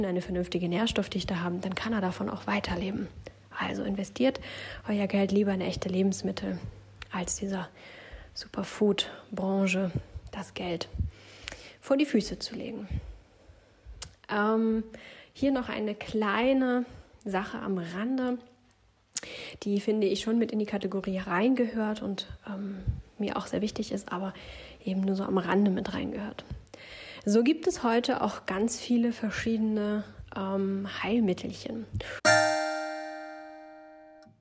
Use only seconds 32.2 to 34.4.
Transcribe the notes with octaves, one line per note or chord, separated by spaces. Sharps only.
D#4 F5 G5 A5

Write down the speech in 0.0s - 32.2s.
eine vernünftige Nährstoffdichte haben, dann kann er davon auch weiterleben. Also investiert euer Geld lieber in echte Lebensmittel als dieser Superfood-Branche das Geld vor die Füße zu legen. Ähm, hier noch eine kleine Sache am Rande. die finde ich schon mit in die Kategorie reingehört und ähm, mir auch sehr wichtig ist, aber eben nur so am Rande mit reingehört. So gibt es heute auch ganz viele verschiedene ähm, Heilmittelchen.